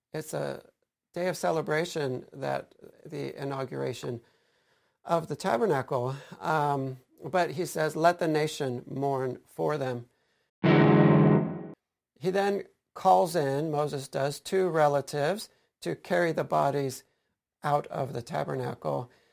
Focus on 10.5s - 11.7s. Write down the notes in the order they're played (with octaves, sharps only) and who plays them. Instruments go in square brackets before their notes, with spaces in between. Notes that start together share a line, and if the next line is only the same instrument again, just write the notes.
[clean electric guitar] F#2 D3 E3 F#3 G#3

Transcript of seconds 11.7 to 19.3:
He then calls in, Moses does, two relatives to carry the bodies out of the tabernacle